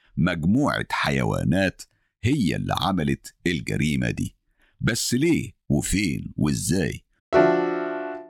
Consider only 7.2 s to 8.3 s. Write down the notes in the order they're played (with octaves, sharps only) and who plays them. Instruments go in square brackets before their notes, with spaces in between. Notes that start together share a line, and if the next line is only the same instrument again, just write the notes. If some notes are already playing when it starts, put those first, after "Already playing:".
[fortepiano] F3 D4 F#4 E5